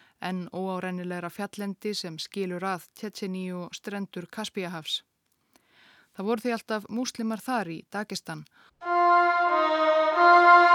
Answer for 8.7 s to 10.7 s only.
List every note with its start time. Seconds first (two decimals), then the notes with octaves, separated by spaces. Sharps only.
8.84 F4
9.49 D#4
10.14 F4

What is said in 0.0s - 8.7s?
en óárennilegra fjallendi sem skilur að Tjetseníu og strendur Kaspíahafs. Það voru því alltaf múslimar þar í Dagestan